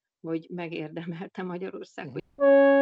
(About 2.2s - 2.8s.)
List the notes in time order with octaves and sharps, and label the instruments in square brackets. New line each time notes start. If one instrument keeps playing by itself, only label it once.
[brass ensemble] C#4 C#5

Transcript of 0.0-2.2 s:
hogy megérdemelte Magyarország, uh-huh.